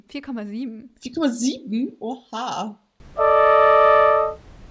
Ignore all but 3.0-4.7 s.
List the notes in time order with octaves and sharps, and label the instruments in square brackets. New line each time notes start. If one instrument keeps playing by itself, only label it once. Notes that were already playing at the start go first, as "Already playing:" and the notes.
[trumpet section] A4 D5 D#5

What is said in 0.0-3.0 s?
4,7. 4,7? Oha.